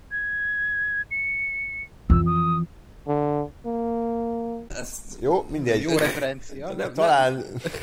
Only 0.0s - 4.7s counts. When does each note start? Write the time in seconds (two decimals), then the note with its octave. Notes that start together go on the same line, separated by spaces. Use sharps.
0.11 G#6
1.11 C#7
2.10 F2 E3 E6
2.26 D#6
3.08 D3
3.66 A#3